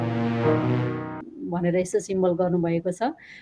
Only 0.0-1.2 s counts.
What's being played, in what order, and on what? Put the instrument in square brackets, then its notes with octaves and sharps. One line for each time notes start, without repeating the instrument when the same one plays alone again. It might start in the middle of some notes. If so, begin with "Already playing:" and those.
Already playing: [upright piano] E2 C#3 E3 [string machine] A#2
[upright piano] F#2 D#3 A#3 D#4 [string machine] B2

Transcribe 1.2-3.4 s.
भनेर यसो सिम्बल गर्नुभएको छ।